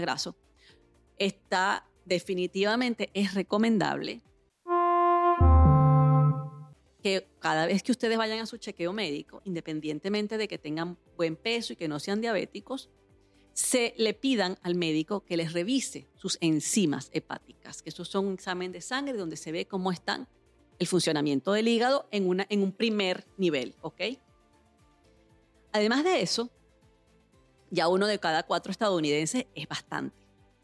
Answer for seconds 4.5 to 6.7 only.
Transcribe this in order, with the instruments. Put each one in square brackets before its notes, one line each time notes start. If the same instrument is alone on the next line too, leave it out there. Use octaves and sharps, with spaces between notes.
[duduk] F4
[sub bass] D#2 [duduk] C4
[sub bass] D3